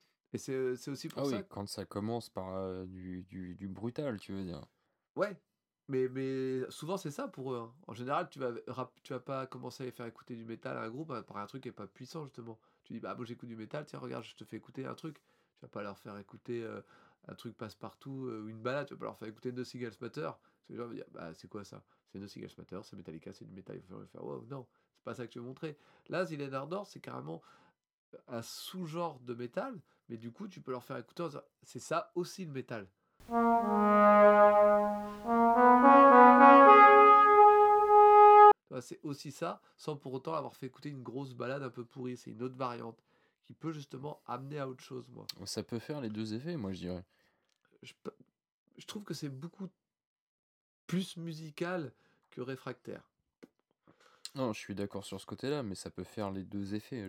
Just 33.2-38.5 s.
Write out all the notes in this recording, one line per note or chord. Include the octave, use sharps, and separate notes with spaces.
A#3
G#3
A#3
B3
C#4
B3
C#4
G#4
G#4
G#4
G#4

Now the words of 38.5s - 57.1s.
C'est aussi ça, sans pour autant avoir fait écouter une grosse balade un peu pourrie. C'est une autre variante qui peut justement amener à autre chose, moi. Ça peut faire les deux effets, moi, je dirais. Je trouve que c'est beaucoup plus musical que réfractaire. Non, je suis d'accord sur ce côté-là, mais ça peut faire les deux effets, je